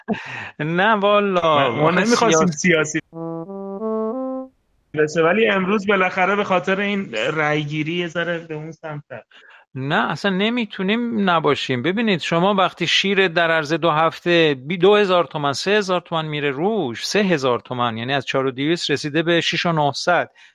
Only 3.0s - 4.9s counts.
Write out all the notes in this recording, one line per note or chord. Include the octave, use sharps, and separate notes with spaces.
E3
G3
A3
C4